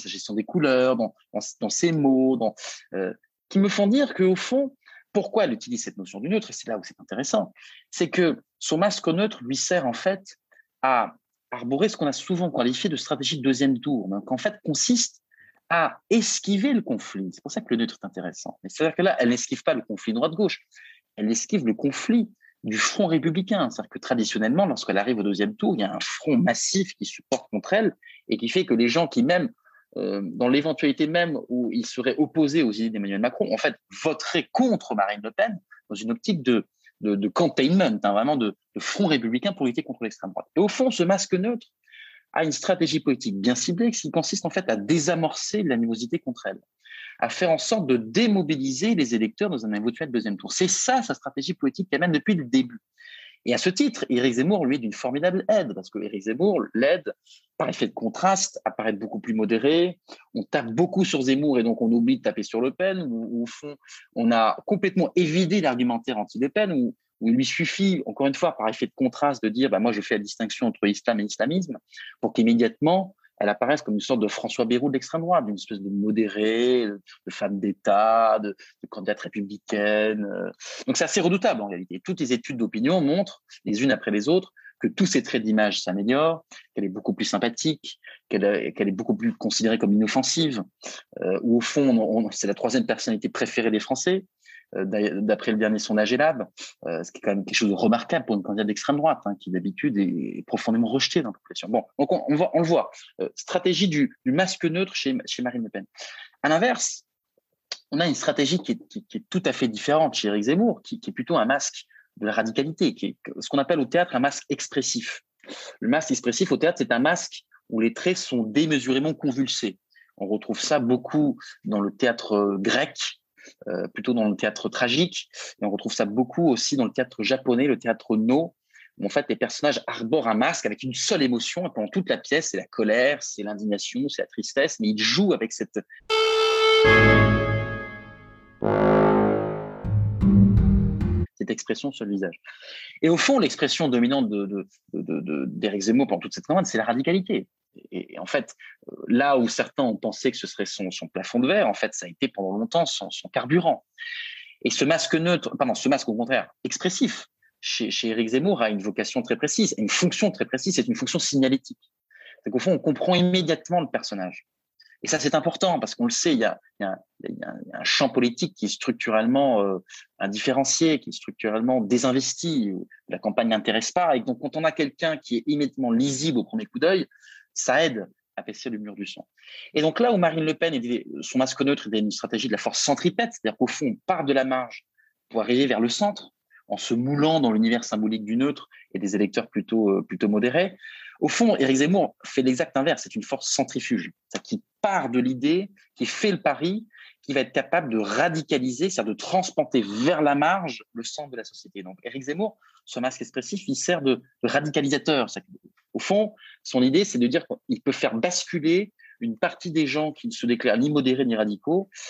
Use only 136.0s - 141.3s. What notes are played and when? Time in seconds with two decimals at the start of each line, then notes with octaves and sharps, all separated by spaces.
136.10 A4
136.85 G#1 A2 G#3 G#4 C#5
138.62 G#1
139.84 G#2
140.21 A1 G3
140.57 D#3
141.01 F2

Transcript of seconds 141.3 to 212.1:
expression sur le visage. Et au fond, l'expression dominante de, de, Zemmour pendant toute cette campagne, c'est la radicalité. Et, en fait, euh, là où certains ont pensé que ce serait son, son plafond de verre, en fait, ça a été pendant longtemps son, son carburant. Et ce masque neutre, pardon, ce masque au contraire expressif, chez, chez Éric Zemmour a une vocation très précise, une fonction très précise, c'est une fonction signalétique. C'est qu'au fond, on comprend immédiatement le personnage. Et ça, c'est important parce qu'on le sait, il y, a, il, y a, il y a, un champ politique qui est structurellement euh, indifférencié, qui est structurellement désinvesti. Où la campagne n'intéresse pas. Et donc, quand on a quelqu'un qui est immédiatement lisible au premier coup d'œil, ça aide à passer le mur du son. Et donc là où Marine Le Pen, son masque neutre, est une stratégie de la force centripète, c'est-à-dire qu'au fond, on part de la marge pour arriver vers le centre en se moulant dans l'univers symbolique du neutre et des électeurs plutôt euh, plutôt modérés. Au fond, Éric Zemmour fait l'exact inverse. C'est une force centrifuge, qui part de l'idée, qui fait le pari qui va être capable de radicaliser, c'est-à-dire de transplanter vers la marge le centre de la société. Donc, Éric Zemmour, ce masque expressif, il sert de, radicalisateur. Au fond, son idée, c'est de dire qu'il peut faire basculer une partie des gens qui ne se déclarent ni modérés ni radicaux